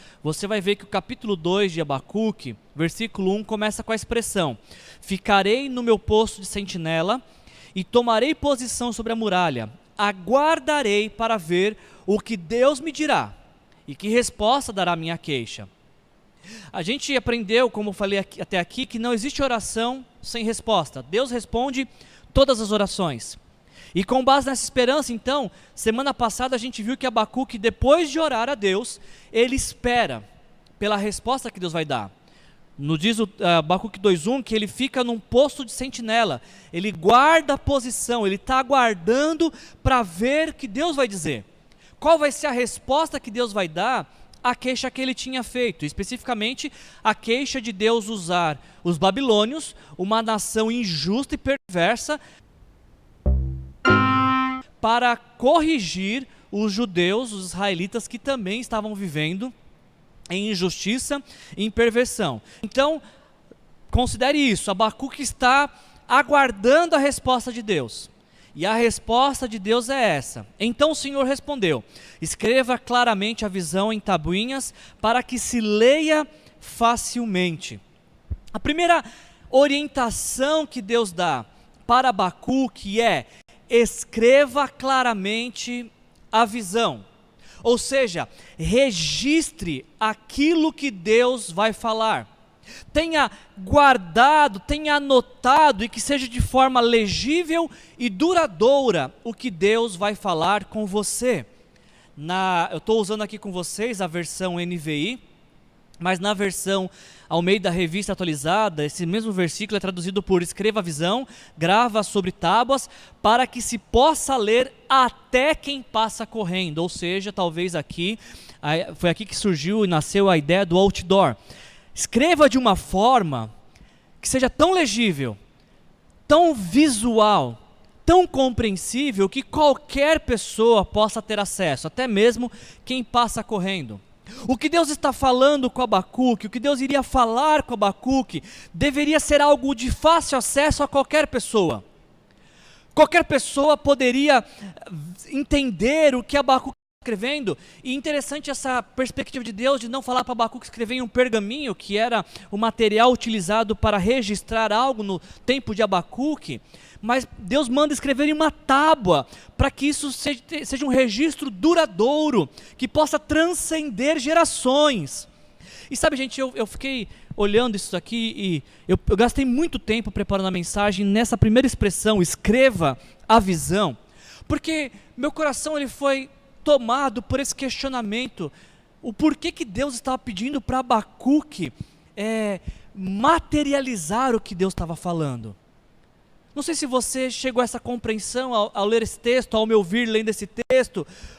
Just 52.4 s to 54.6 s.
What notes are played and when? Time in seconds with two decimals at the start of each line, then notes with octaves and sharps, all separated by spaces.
53.26 C2
53.85 G#2 B2 C4 F6